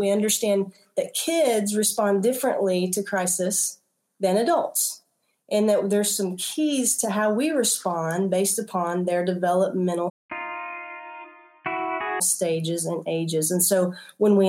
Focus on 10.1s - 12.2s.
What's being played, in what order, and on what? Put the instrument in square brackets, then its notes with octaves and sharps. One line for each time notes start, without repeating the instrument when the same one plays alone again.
[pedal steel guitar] D#4 F4
E4 F#4
F#4 G#4